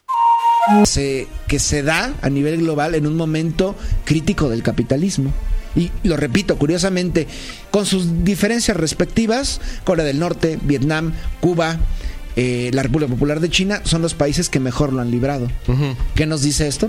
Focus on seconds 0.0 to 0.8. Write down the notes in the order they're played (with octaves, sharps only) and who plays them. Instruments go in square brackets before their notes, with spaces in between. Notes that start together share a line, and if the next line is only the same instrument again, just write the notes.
[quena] C6
A#5
A#5
F5
[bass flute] G#3 [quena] G#5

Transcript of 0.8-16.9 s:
se, que se da a nivel global en un momento crítico del capitalismo. Y lo repito, curiosamente, con sus diferencias respectivas, Corea del Norte, Vietnam, Cuba, eh, la República Popular de China son los países que mejor lo han librado. ¿Qué nos dice esto?